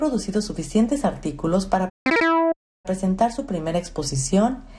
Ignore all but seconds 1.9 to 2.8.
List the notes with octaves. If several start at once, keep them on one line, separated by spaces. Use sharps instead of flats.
C4
E4
A#4
E4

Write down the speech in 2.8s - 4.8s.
presentar su primera exposición